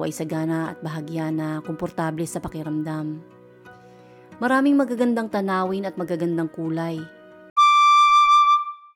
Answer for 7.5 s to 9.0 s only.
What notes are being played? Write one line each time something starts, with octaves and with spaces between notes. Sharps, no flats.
D6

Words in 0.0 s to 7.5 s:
ay sagana at bahagya na komportable sa pakiramdam. Maraming magagandang tanawin at magagandang kulay.